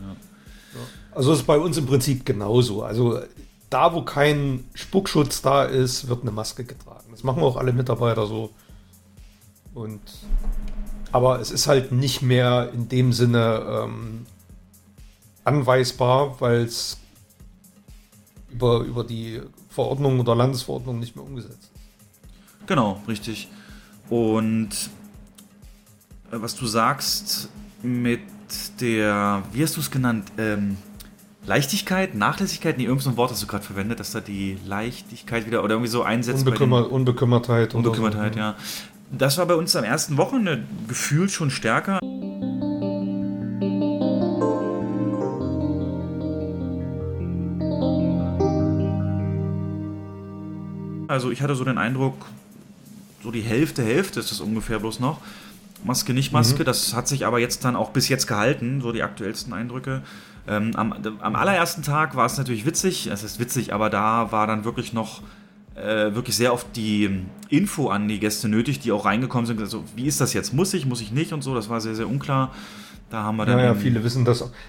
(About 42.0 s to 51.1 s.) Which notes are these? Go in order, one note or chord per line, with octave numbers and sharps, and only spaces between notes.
G3 C4
G3 D4
A#2 C4
A#2 D4
G3 D4
G3
A#2
A#2
G3 D4
G3 D4
A#2 C4 D#4
A#2 D4 F4
G3 A4 C5
G3
A#2
A#2
C5
C3 G4 A#4
F2 C4 D#4
F3 D4
F2 C4
C3 D4
F2 C4 D#4
F3 D4
F2 C4
C3
F2
F3
F2
C3 D#4
D4
F2 C4 D#4
F3
F2
D#3 D#4 G4
G2
G3
G2
D#3